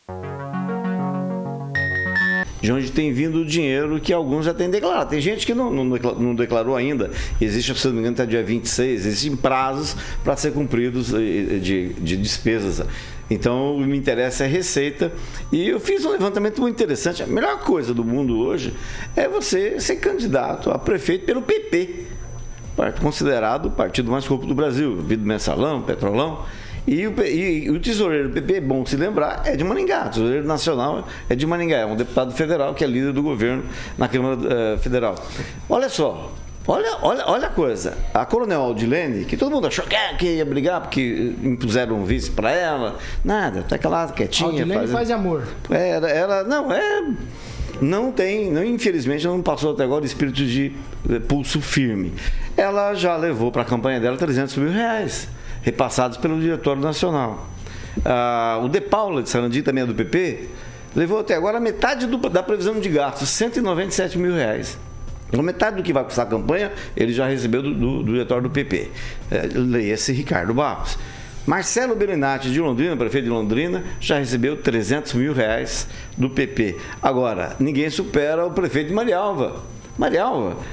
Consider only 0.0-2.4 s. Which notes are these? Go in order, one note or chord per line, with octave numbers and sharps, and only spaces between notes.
F#2
C#3
C#3
F#3
A#3
F#3
C#3
F#3
A#3
C#3
C#3
F#2 A#6
F#2 A#6
F#3
A6
F#3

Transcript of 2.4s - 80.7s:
de onde tem vindo o dinheiro que alguns já têm declarado. Tem gente que não, não, não declarou ainda. Existe, se não me engano, até dia 26, existem prazos para ser cumpridos eh, de, de despesas. Então, o que me interessa é receita. E eu fiz um levantamento muito interessante. A melhor coisa do mundo hoje é você ser candidato a prefeito pelo PP, considerado o partido mais corrupto do Brasil, Vido Mensalão, Petrolão. E o, e o tesoureiro do PP, é bom se lembrar, é de Maningá. O tesoureiro nacional é de Maningá. É um deputado federal que é líder do governo na Câmara uh, Federal. Olha só, Olha, olha, olha a coisa. A Coronel Aldilene, que todo mundo achou que ia brigar porque impuseram um vice para ela, nada, tá aquela quietinha. Aldilene faz, faz amor. Era, ela, não, é. Não tem, não, infelizmente, não passou até agora o espírito de eh, pulso firme. Ela já levou para a campanha dela 300 mil reais repassados pelo Diretório Nacional. Ah, o De Paula de Sarandi, também é do PP, levou até agora metade do, da previsão de gastos, 197 mil reais. Então, metade do que vai custar a campanha, ele já recebeu do, do, do diretório do PP. É, Leia-se Ricardo Barros. Marcelo Belinati, de Londrina, prefeito de Londrina, já recebeu 300 mil reais do PP. Agora, ninguém supera o prefeito de Marialva. Marialva,